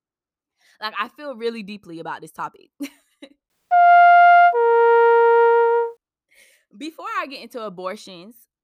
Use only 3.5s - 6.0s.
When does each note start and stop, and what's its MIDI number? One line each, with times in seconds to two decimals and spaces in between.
3.72 4.48 77
4.55 5.89 70